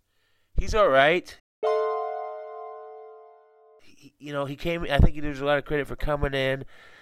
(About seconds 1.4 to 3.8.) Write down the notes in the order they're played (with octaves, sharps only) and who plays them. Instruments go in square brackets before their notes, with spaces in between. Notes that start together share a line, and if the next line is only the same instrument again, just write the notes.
[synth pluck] A4 D#5 F5 F#5 C6